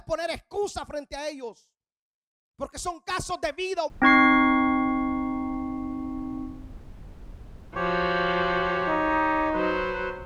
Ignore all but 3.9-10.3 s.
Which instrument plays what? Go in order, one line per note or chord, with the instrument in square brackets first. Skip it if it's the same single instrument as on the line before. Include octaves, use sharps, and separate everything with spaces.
[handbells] C4 D#4 C#6 C7
[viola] F3 F#4 [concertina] G4 C#5
[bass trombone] D#4
[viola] F#3 C5 [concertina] B4